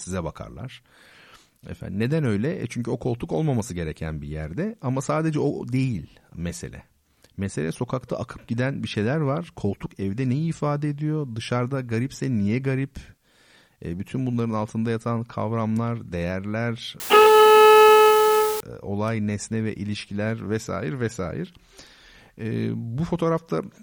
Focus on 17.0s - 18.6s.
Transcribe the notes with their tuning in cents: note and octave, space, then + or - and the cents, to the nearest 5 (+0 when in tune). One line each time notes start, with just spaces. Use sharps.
A4 -40